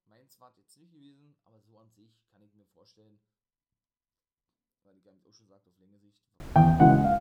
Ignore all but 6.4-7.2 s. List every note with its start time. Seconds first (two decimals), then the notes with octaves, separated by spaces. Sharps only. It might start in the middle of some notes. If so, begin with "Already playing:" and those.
6.56 E2 G5
6.80 C#3 E3 G#3 F#5
7.04 F5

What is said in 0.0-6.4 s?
Meins war jetzt nicht gewesen, aber so an sich kann ich mir vorstellen, weil ich auch schon sagt, auf längere Sicht,